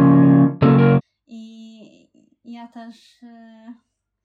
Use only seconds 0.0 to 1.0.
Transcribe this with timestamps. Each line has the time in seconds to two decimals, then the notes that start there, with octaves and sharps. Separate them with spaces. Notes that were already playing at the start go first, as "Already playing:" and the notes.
Already playing: C#3 F3 A#3 C#4
0.62 C#3 F#3 A#3 A4
0.78 A#4